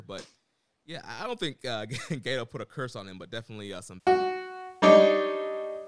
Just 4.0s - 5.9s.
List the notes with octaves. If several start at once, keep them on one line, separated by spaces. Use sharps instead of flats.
F#4
G3 D4 D#4 C#5 D5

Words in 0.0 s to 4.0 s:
But yeah, I don't think uh, Gedo put a curse on him, but definitely uh, some